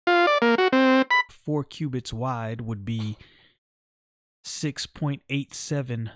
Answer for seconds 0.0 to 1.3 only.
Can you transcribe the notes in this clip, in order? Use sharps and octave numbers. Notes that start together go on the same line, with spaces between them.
F4
D5
A#3
F#4
C4
B5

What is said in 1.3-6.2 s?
four cubits wide would be 6.87